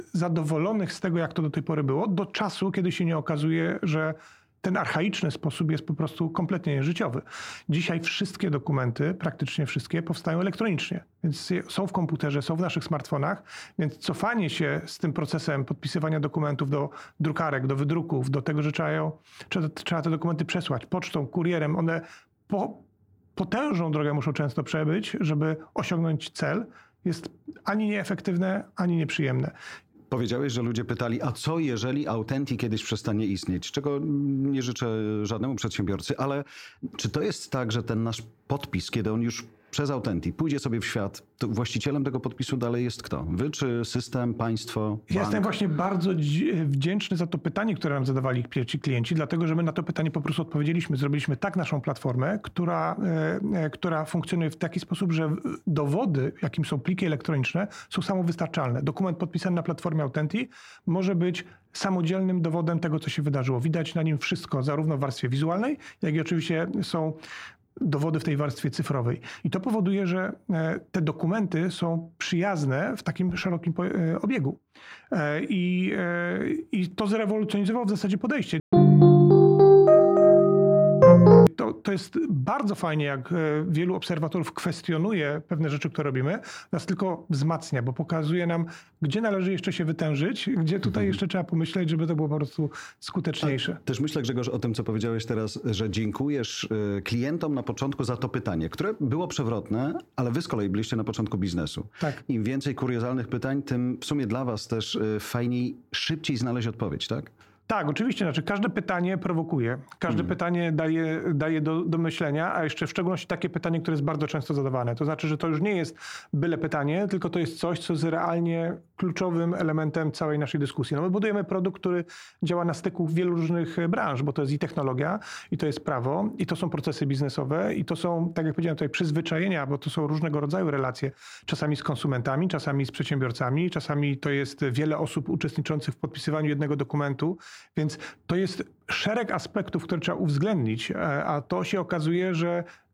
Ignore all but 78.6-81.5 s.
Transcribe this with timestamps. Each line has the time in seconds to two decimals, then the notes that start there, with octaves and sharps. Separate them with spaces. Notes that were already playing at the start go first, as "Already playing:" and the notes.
78.73 D3 G3 F4
79.02 F4
79.30 G4
79.59 G4
79.87 D#5
80.17 D#5
81.02 A#2 F3 C5
81.26 G#4
81.31 A#4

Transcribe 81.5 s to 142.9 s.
To, to jest bardzo fajnie, jak wielu obserwatorów kwestionuje pewne rzeczy, które robimy, nas tylko wzmacnia, bo pokazuje nam, gdzie należy jeszcze się wytężyć, gdzie tutaj mhm. jeszcze trzeba pomyśleć, żeby to było po prostu skuteczniejsze. A też myślę, Grzegorz, o tym, co powiedziałeś teraz, że dziękujesz klientom na początku za to pytanie, które było przewrotne, ale wy z kolei byliście na początku biznesu. Tak. Im więcej kuriozalnych pytań, tym w sumie dla was też fajniej, szybciej znaleźć odpowiedź, tak? Tak, oczywiście. Znaczy, każde pytanie prowokuje. Każde hmm. pytanie daje, daje do, do myślenia, a jeszcze w szczególności takie pytanie, które jest bardzo często zadawane. To znaczy, że to już nie jest byle pytanie, tylko to jest coś, co jest realnie kluczowym elementem całej naszej dyskusji. No my budujemy produkt, który działa na styku wielu różnych branż, bo to jest i technologia, i to jest prawo, i to są procesy biznesowe, i to są, tak jak powiedziałem tutaj, przyzwyczajenia, bo to są różnego rodzaju relacje. Czasami z konsumentami, czasami z przedsiębiorcami, czasami to jest wiele osób uczestniczących w podpisywaniu jednego dokumentu, więc to jest szereg aspektów, które trzeba uwzględnić, e, a to się okazuje, że